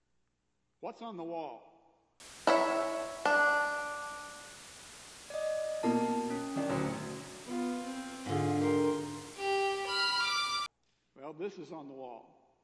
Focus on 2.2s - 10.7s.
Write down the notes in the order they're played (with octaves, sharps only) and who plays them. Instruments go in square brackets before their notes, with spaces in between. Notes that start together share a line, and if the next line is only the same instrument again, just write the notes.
[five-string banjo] E4 C#5 E5
D4
[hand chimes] D5 D#5
[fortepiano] B2 A#3 [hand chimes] A5
[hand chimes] C#4
[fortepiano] D#3 D4
D2 A2 F#3
[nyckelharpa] B3 F4
C4
[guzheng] G#2 D3 [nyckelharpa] F4 G#4
[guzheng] G4 [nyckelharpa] A#4 C6
[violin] G4
B5 F6
D6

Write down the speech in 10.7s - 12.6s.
Well, this is on the wall.